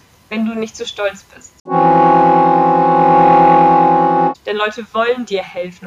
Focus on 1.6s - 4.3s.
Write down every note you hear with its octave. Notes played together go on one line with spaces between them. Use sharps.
E3 F3 C4 C#4 F#4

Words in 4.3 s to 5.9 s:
Denn Leute wollen dir helfen.